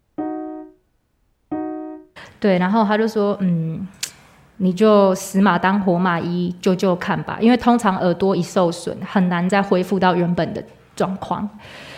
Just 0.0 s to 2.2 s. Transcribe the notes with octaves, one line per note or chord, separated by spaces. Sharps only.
D#4 F#4
D#4 F#4